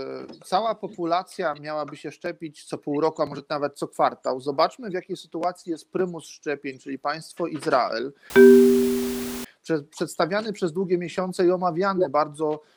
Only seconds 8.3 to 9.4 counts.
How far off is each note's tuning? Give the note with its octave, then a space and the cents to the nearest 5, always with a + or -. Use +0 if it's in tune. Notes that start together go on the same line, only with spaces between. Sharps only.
B3 -15 G4 -5